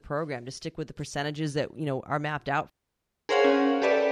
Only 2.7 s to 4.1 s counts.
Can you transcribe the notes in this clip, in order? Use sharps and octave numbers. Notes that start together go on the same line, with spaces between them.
G#4 A#4 C5 C#5 F5 F#5
C#4
G4 A4 B4 D5 E5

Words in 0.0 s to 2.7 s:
program. Just stick with the percentages that, you know, are mapped out